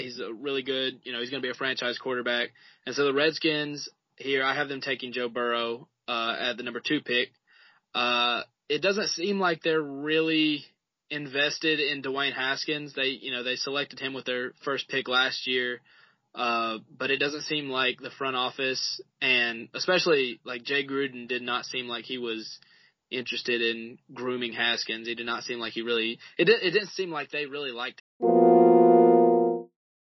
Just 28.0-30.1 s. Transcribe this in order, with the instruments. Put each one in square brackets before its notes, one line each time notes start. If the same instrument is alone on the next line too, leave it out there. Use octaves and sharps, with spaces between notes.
[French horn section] F3 A#3 B3 F4 F#4 A#4